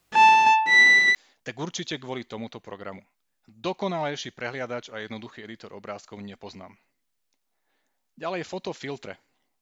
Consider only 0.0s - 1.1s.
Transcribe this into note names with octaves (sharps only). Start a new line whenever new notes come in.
A5
B6